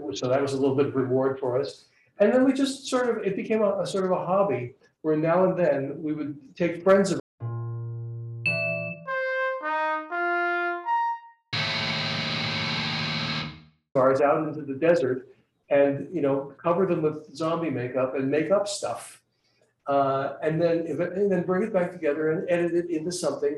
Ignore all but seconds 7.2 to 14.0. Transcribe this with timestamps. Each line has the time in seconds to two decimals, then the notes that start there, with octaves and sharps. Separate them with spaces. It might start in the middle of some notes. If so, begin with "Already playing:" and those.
7.40 A#2
8.46 E3 D5 E7
9.08 C5
9.63 D#4
10.11 F4
10.85 A#5
11.53 D#2 A3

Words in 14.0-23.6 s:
ours out into the desert and you know cover them with zombie makeup and make up stuff. Uh, and then and then bring it back together and edit it into something